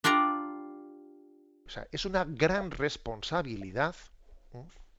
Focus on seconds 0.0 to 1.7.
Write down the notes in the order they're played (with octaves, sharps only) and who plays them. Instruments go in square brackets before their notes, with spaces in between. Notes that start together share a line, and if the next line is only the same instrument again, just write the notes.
[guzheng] D4 F4 G4 D5 A#5